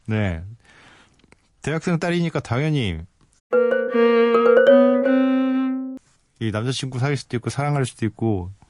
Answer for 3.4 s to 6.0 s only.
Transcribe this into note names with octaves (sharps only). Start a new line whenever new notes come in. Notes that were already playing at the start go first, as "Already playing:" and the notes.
A#3 B4
C5
A#3
A#4
B4
C5
B3 C#5
C4 C5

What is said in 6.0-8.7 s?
이 남자친구 사귈 수도 있고 사랑할 수도 있고